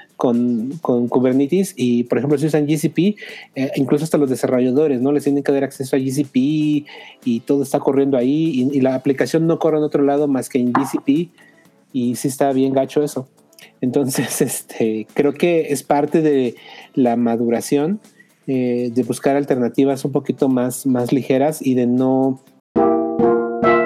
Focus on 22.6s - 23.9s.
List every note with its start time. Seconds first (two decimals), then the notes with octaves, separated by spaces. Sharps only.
22.76 A#3 E4 G4
23.19 A#3 F4
23.63 A#3 F4 E5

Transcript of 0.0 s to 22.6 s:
con, Kubernetes y, por ejemplo, si usan GCP, eh, incluso hasta los desarrolladores, ¿no? Les tienen que dar acceso a GCP y todo está corriendo ahí y, la aplicación no corre en otro lado más que en GCP y sí está bien gacho eso. Entonces, este, creo que es parte de la maduración eh, de buscar alternativas un poquito más, más ligeras y de no